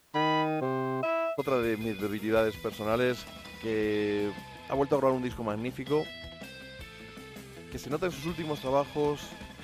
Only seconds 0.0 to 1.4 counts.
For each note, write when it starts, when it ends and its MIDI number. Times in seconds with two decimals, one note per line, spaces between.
0.14 0.60 51
0.14 0.43 83
0.61 1.03 48
0.61 1.03 72
1.03 1.26 64
1.03 1.32 76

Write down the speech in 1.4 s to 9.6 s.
otra de mis debilidades personales, que ha vuelto a grabar un disco magnífico, que se nota en sus últimos trabajos